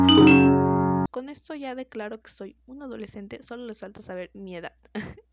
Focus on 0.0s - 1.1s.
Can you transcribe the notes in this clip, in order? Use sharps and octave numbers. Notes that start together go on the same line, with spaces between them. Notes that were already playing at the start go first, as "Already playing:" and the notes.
Already playing: F#2
D#4
C#3 F#3
C#4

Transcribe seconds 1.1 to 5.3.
Con esto ya declaro que soy un adolescente, solo les falta saber mi edad.